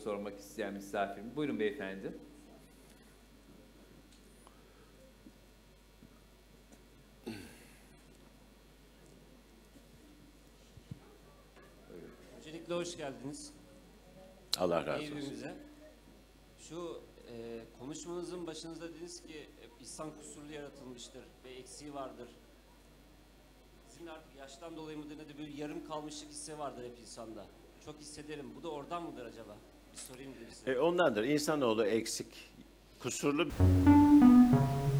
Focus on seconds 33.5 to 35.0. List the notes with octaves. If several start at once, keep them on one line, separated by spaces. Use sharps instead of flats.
F#2
D4
B3
C#3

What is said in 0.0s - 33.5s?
sormak isteyen misafirim. Buyurun beyefendi. Öncelikle hoş geldiniz Allah razı olsun. evimize. Şu e, konuşmanızın başınızda dediniz ki insan kusurlu yaratılmıştır ve eksiği vardır. Sizin artık yaştan dolayı mıdır nedir böyle yarım kalmışlık hissi vardır hep insanda. Çok hissederim. Bu da oradan mıdır acaba? Bir sorayım dedim size. E, ondandır. İnsanoğlu eksik, kusurlu